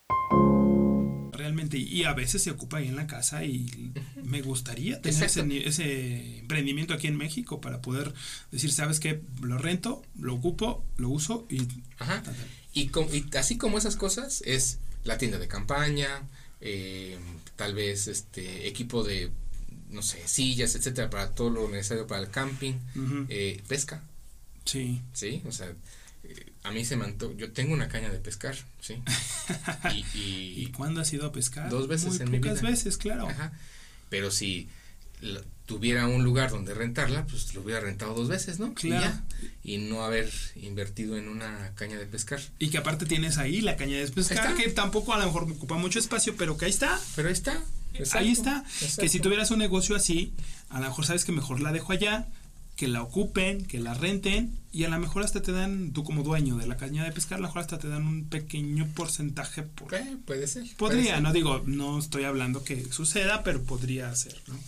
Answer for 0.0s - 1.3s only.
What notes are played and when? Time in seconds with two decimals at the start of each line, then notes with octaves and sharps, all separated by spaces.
0.10 C6
0.31 C#2 C#3 F3 G#3 C6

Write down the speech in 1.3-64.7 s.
realmente y a veces se ocupa ahí en la casa y me gustaría tener ese, ese emprendimiento aquí en México para poder decir, ¿sabes qué? Lo rento, lo ocupo, lo uso y... Ajá. Y, com- y así como esas cosas es la tienda de campaña, eh, tal vez este equipo de, no sé, sillas, etcétera, para todo lo necesario para el camping, eh, pesca, Sí. ¿sí? O sea, eh, a mí se me yo tengo una caña de pescar, ¿sí? Y, y- ¿Y cuándo has ido a pescar? Dos veces Muy en mi pocas vida. veces, claro. Ajá. Pero si tuviera un lugar donde rentarla, pues lo hubiera rentado dos veces, ¿no? Claro. Y, no haber invertido en una caña de pescar. Y que aparte tienes ahí la caña de pescar, que tampoco a lo mejor ocupa mucho espacio, pero que ahí está. Pero ahí está. Ahí está. Que si tuvieras un negocio así, a lo mejor sabes que mejor la dejo allá, que la ocupen, que la renten y a lo mejor hasta te dan, tú como dueño de la caña de pescar, a lo mejor hasta te dan un pequeño porcentaje por... Eh, puede ser. Podría, no digo, no estoy hablando que suceda, pero podría ser, ¿no?